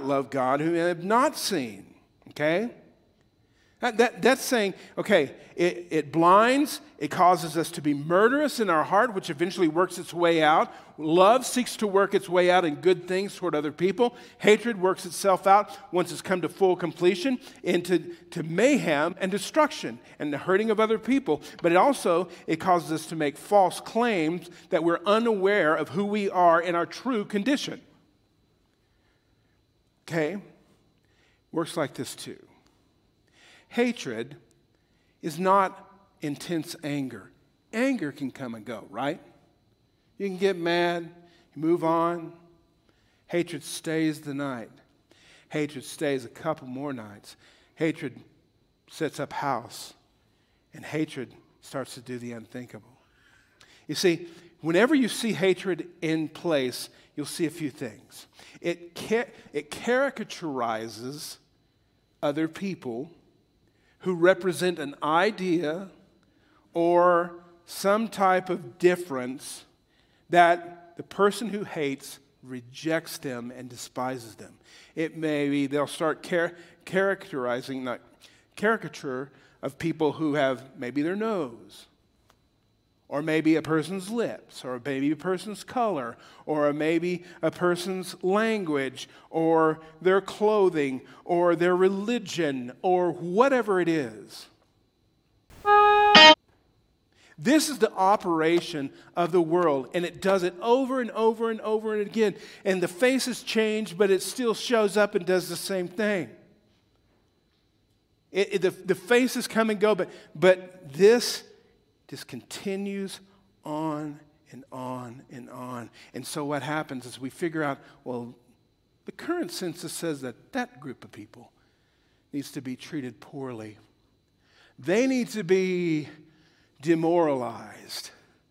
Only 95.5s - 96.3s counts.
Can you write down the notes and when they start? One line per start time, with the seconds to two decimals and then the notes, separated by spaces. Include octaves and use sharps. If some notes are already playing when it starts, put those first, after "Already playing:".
95.67 G#4
96.16 D#4